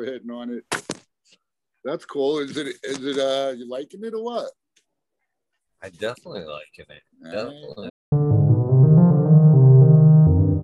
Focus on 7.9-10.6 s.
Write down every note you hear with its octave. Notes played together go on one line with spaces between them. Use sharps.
D3
G#2
B2
C3
D#3
F3
D3
D#3
C3
D#3
F2
G2